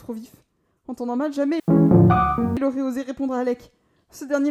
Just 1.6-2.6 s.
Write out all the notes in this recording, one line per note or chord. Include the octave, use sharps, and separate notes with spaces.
E3 G#3 C#4
F2 A2 D3 F3
D2 F#5 D6 D#6
F#2 A#3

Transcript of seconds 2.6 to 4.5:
il aurait osé répondre à Alec. Ce dernier